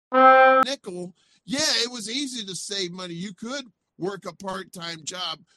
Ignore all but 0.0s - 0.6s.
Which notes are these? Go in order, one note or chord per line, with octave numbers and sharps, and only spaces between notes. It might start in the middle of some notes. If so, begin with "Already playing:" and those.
C4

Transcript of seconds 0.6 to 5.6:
nickel, yeah, it was easy to save money. You could work a part-time job,